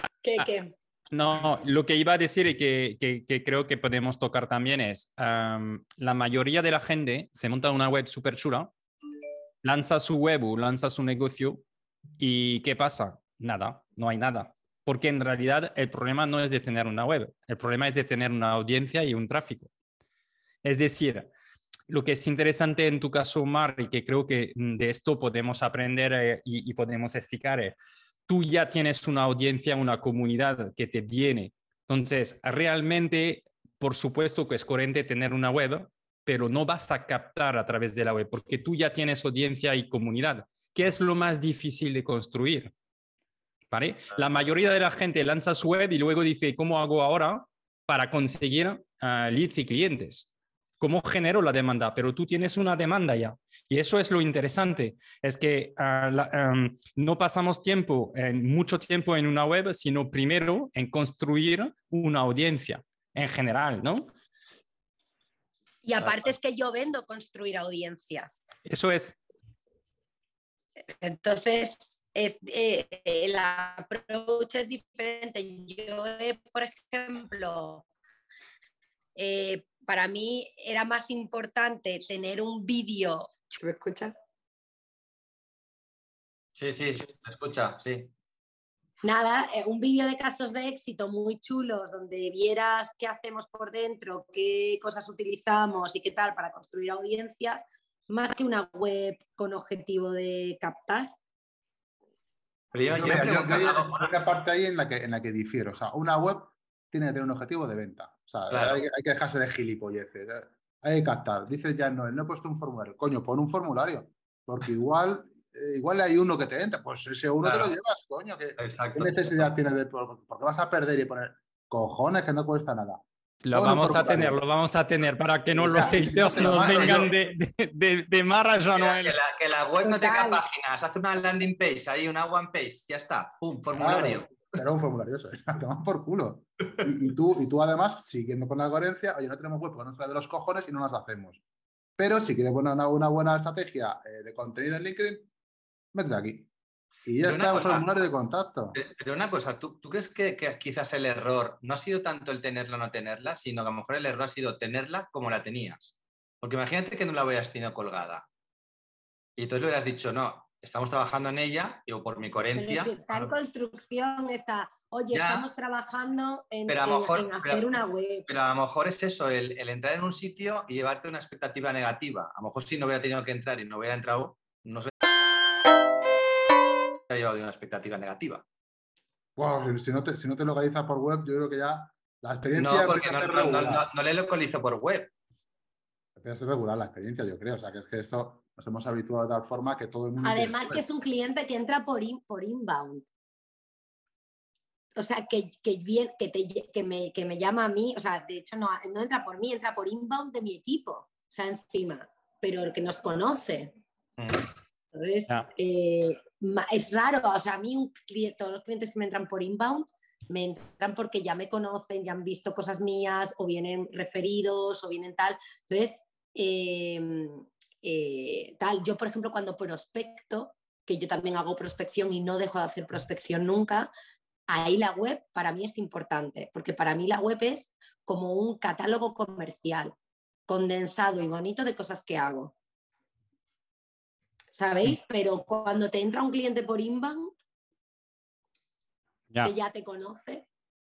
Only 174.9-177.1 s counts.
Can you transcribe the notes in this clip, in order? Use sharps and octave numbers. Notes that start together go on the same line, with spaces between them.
F4 G6
C3 D#4 E5
C5
D4 C#5 B5